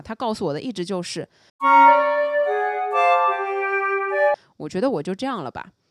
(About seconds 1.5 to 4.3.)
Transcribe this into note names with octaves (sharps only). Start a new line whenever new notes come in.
C#4 A#5 C#6
D5
G#4 F#5
C5 F5 A5 D6
G4
D5 G#5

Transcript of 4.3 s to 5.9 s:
我觉得我就这样了吧。